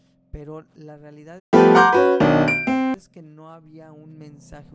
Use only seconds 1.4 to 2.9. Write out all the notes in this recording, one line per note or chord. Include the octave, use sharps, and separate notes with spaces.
F3 G3 A3 B3 G4 B4
F#5 A#5 C6 D6 G6
C#4 F#4 B4
B1 D#3 D4
D7
C4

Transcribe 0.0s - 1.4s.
pero la realidad